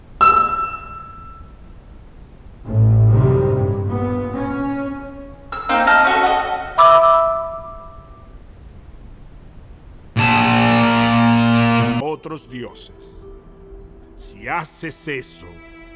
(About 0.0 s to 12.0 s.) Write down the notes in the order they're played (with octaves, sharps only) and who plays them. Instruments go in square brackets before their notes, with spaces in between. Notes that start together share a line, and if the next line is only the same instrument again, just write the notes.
[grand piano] E6
[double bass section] A1 A2
F#2 A2 C3 D#3 G3
G2
A#2 B3
C#4
[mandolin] E6
A#3 C4 D#4 G6
D#5 A5 F6
C#4 F#4 A4
F#4 A4 D#5
[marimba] E5 B5 D6 E6
[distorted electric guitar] A#2 A5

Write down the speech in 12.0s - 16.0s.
otros dioses. Si haces eso,